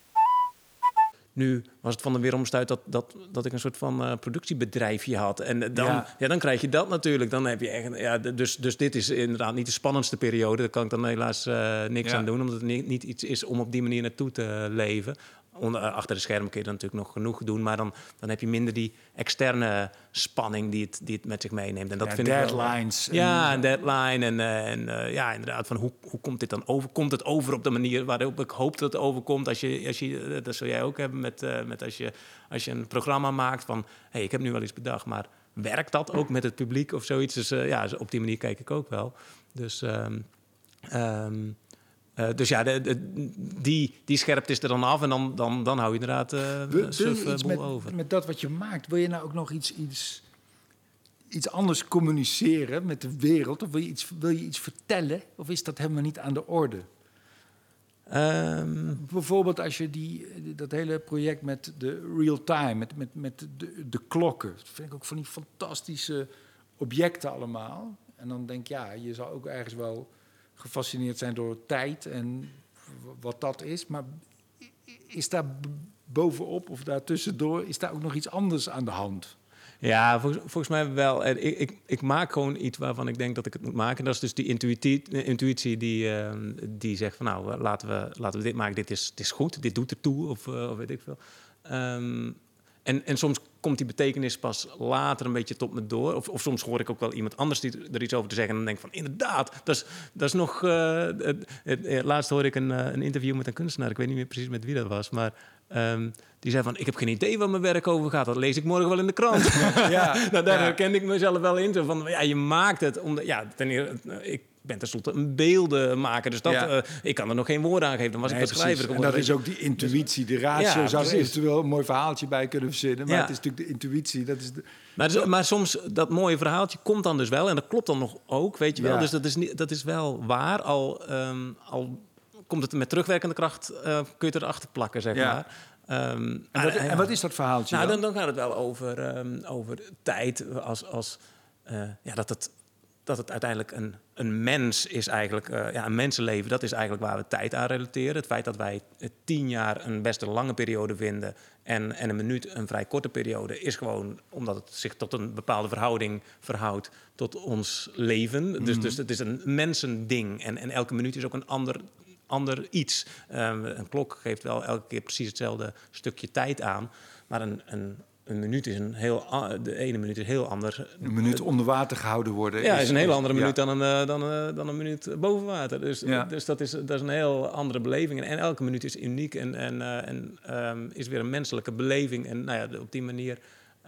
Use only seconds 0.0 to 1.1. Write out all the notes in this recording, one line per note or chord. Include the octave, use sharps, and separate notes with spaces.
A5
B5
B5
A5